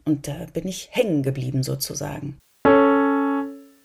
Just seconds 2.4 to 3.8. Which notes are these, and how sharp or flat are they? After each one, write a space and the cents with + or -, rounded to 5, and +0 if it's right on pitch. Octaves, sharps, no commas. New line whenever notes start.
C#4 +0 A4 +0 C#5 +0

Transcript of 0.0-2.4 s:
Und da bin ich hängen geblieben sozusagen.